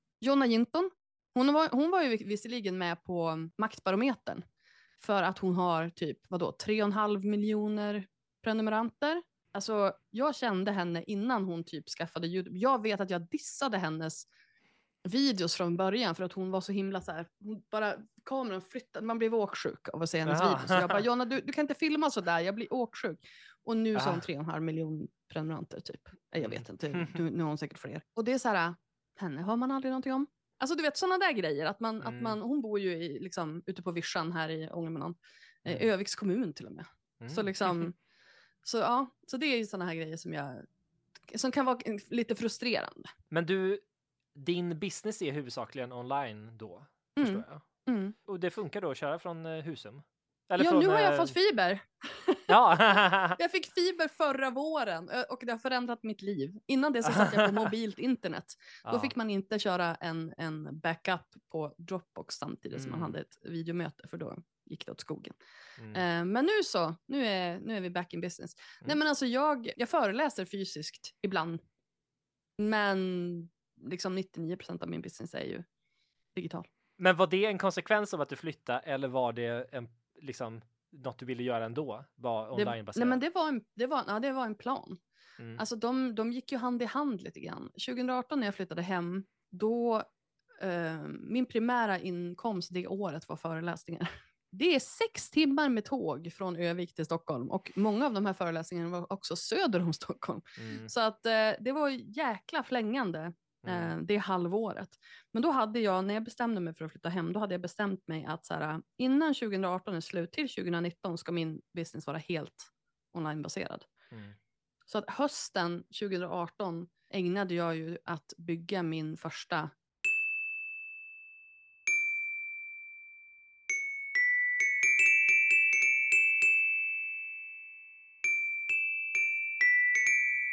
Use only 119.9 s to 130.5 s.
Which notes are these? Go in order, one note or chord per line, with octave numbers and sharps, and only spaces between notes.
E7
D7
C#7
B6
C#7
D7
E7
D7
D7
E7
C#7
D7
E7
E7
D7
E7
D7
B6
C#7
D7